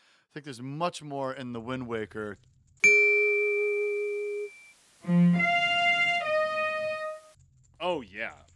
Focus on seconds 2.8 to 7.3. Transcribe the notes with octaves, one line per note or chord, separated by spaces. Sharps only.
G#4 D7
F3
F5
D#5